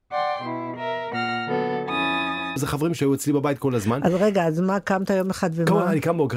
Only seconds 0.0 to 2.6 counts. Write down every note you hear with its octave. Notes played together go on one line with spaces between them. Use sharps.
D5 F#5 G5 C6
B2 E4
A#4 E5
A#2 F#5 F6 A#6
D3 F#3 B3 A4
F2 C#4 E4 G#5 D#6 A6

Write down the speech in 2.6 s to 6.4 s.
זה חברים שהיו אצלי בבית כל הזמן. אז רגע, אז מה, קמת יום אחד כמובן, ומה? אני קם בוקר